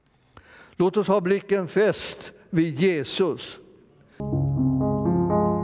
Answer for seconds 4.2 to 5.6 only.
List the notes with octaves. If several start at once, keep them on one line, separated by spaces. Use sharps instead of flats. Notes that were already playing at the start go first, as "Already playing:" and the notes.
Already playing: C#2 G#3
C#2
C3
G#3
F3
G#3